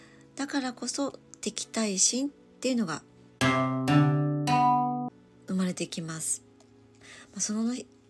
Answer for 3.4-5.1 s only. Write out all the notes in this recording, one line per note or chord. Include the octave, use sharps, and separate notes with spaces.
C3
D3
B3